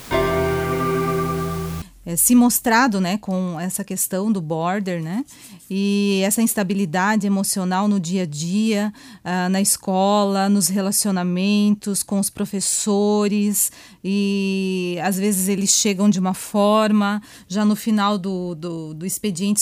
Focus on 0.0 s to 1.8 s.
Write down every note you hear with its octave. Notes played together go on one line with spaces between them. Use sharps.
E1 E2 C3 E3 D#4 F4 G4 E5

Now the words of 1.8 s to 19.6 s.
é, se mostrado né, com essa questão do border, né? E essa instabilidade emocional no dia a dia, ah, na escola, nos relacionamentos, com os professores, e às vezes eles chegam de uma forma, já no final do, do, do expediente